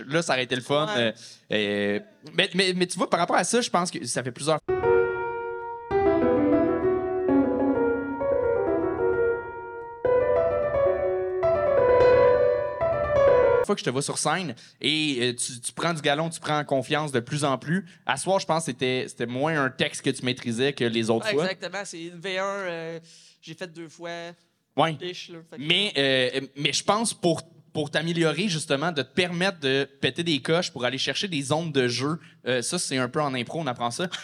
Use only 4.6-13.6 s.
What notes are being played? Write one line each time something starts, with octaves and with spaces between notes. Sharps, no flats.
F#4
A#4
G4
E4
B3
D4
E4
F#4
F#4
C#4
B3
C#4
A#4
C#5
B4
A#4
G4
E4
F#4
A#4
A#4
B4
D5
E5
D5
D5
C#5
F#4
E5
D5
C#5
B4
B4
B4
C#5
D5
E5
D5
D5
C#5
B4
A#4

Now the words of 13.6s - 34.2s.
fois que je te vois sur scène et euh, tu, tu prends du galon, tu prends confiance de plus en plus. À soir, je pense que c'était c'était moins un texte que tu maîtrisais que les autres Ouais, fois. exactement, c'est une V1, euh, j'ai fait deux fois. Que- Mais, euh, mais je pense pour, pour t'améliorer, justement, de te permettre de péter des coches pour aller chercher des zones de jeu, euh, ça, c'est un peu en impro, on apprend ça.